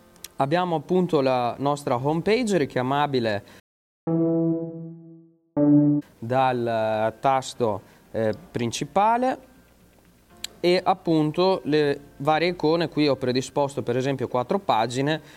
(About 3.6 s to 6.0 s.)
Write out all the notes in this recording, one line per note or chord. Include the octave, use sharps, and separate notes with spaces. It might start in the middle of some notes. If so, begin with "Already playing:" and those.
E3
D3